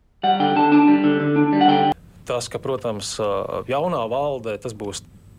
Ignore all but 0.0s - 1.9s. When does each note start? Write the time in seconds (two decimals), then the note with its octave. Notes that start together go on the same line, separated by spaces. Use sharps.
0.23 G3 F#5
0.40 D3 G5
0.56 D3 A5
0.72 D4 A5
0.88 G3
1.04 D3
1.20 D3
1.36 D4
1.53 G3
1.61 F#5
1.68 D3 G5